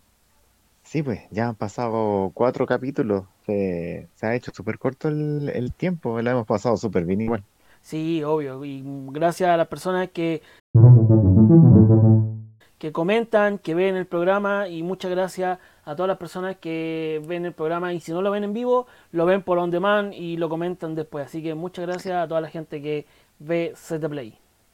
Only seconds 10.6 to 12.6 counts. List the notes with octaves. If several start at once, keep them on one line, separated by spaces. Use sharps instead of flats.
A2
B2
A2
A2
F#2
A2
E3
B2
F#2
A2
A2
A2